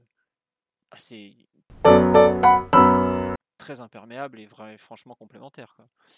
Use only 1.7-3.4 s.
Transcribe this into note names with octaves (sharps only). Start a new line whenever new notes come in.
F#2 F#3 B3 A4 D5
A4 D5
F#5 B5
F#2 F#3 B3 B5 E6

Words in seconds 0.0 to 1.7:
assez